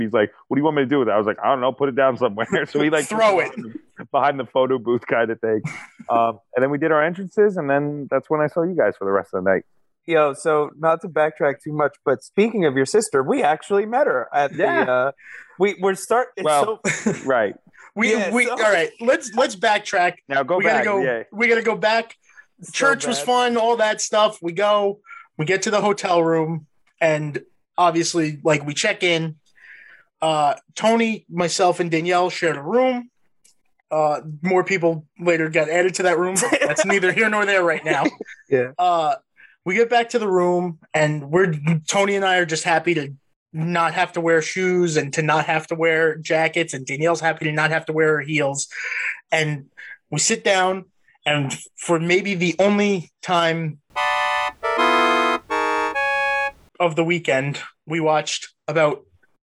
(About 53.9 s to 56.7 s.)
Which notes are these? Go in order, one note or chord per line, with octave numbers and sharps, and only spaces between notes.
D5 F#5 A5 B5 C6 D#6
A4 A#4 D5 E5
B3 E4 F4 A4 C6 D#6
D#4 G#4 A#4 A5 C#6
C#5 G#5